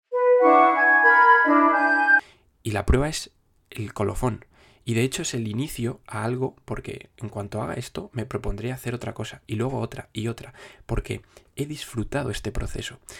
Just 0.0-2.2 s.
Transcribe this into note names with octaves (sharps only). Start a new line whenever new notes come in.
B4
D4 E4 F#5 C#6
G#5 G#6
A#4 B5 G#6
D4 E4 D#5
G#5 G6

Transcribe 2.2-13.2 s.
Y la prueba es el colofón. Y de hecho es el inicio a algo porque en cuanto haga esto me propondré hacer otra cosa y luego otra y otra porque he disfrutado este proceso.